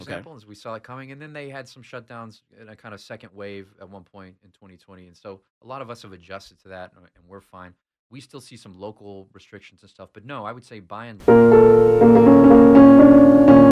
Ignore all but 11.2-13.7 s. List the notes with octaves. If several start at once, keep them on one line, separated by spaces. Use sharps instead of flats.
A#2 A#4
A4
A#2 A#3
A#3
C#4
C#4
A#3
A#2 C#4
D4
A#2 C#4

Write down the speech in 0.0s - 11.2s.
example, as we saw it coming. And then they had some shutdowns in a kind of second wave at one point in 2020. And so a lot of us have adjusted to that, and we're fine. We still see some local restrictions and stuff, but no, I would say by and